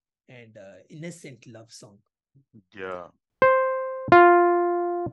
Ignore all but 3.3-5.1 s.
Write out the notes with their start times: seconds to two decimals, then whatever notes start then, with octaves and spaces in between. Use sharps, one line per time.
3.42 C5
4.12 F4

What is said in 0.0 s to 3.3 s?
and uh, innocent love song Yeah.